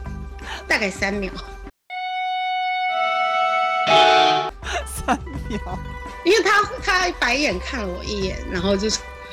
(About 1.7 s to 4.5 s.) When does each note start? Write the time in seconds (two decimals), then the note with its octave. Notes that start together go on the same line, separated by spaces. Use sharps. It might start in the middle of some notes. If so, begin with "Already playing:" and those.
1.90 F#5
2.91 E5
3.88 D#3 F#4 A4 E5 G#5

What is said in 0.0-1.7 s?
大概三秒。